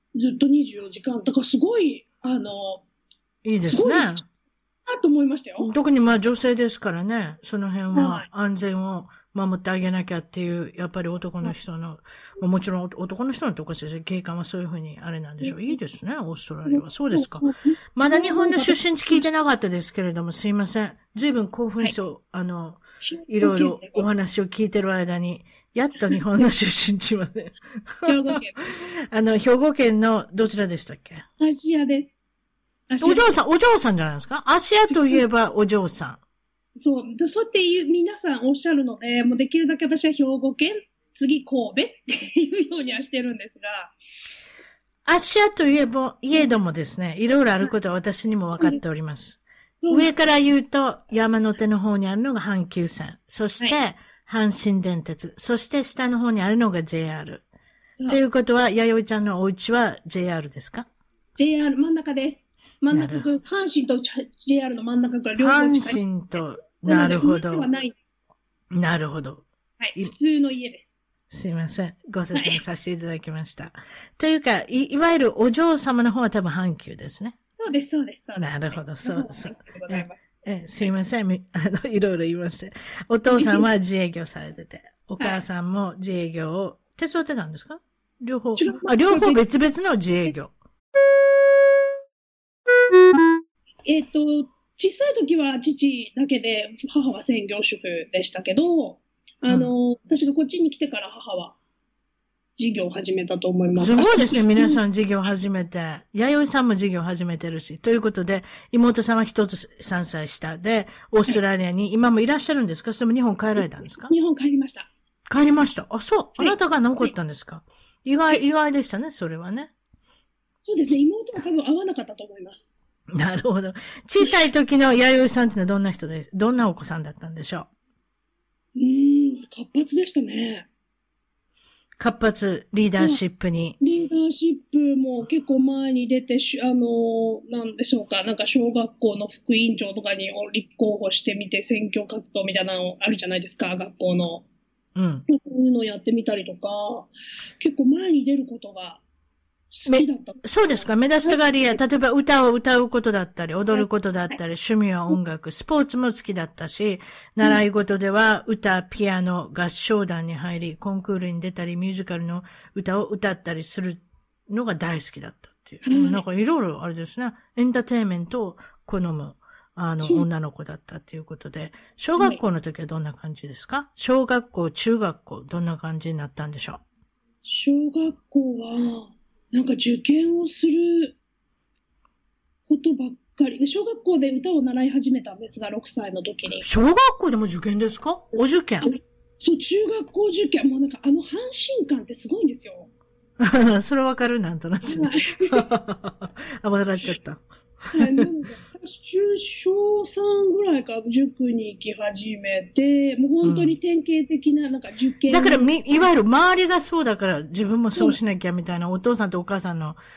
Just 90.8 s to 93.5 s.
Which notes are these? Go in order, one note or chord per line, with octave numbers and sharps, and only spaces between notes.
C#5
B4
F#4
C#4
E4